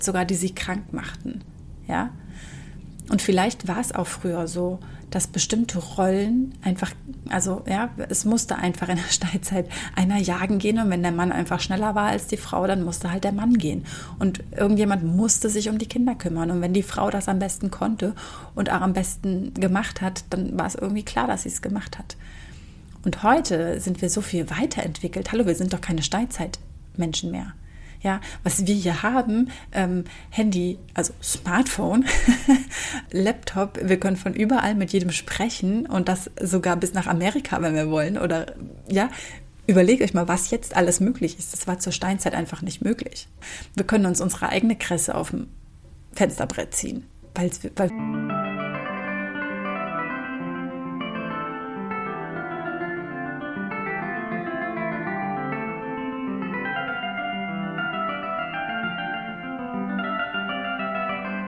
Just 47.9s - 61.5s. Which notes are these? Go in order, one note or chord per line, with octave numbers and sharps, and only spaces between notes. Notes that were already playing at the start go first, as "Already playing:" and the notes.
Already playing: A3
D3
D4
G3 E5
D3 E5
D4 D5
B3 C5
G3 D5
C5
D4 D5
D4
D4
C5
G3
B3 D5
E5
E3
E5
D4 B4
C4 C5
C4
F3
C4
C4
F3
A3 D5
E3 C5
D4 A4
C4
C4
G3
B3 A4
E3 G4
D4
B3 F4
E3 E4
D4 F4
F3 F4
D3
C4
D4
D4
G3
G3 A4
E3 G4
B3 F4
A3
F3 F4
C4 E4
A3 F4
E3 E4
D4 F4
G3 G4
D3
C4
A3 A4
E3
C4
C4
C4
G3
F3 A4
D3 B4
G5
C4 F5
B3 F5
G3 F5
D4 F5
G3
E3
D4
B3 F5
G3 E5
D4 D5
B3 E5
E3 F5
D4 G5
A3 F5
F3 F5
D4 G5
A3 F5
F3
C4
B3
G3
D4
F5
D4 E5
D4 F5
G3 F5
C4 D5
C4 F5
G3 E5
B3 E5
G3 D5
D4 C5